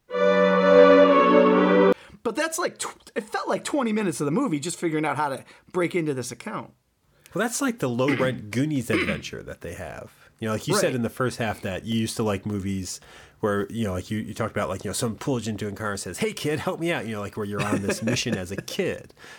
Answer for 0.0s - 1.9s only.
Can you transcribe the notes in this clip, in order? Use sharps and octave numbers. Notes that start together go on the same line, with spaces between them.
F#3 C#4 B4 D5
B4 D5
F#3 B3 D4 A4 C#5
G4 B4